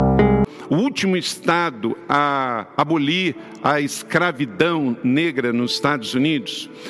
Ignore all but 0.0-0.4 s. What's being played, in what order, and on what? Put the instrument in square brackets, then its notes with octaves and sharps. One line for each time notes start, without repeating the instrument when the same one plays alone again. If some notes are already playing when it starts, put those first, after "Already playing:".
Already playing: [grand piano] C2 C3 G3
[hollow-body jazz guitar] G#3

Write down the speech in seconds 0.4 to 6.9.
o último estado a abolir a escravidão negra nos Estados Unidos.